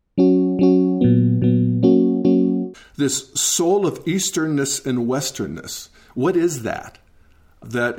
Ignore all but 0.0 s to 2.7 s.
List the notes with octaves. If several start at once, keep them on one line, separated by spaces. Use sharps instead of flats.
F#3 C#4 F#4
F#3 C#4 F#4
A#2 F#3 B3
A#2 F#3 B3
F#3 A#3 C#4 F#4
F#3 A#3 C#4 F#4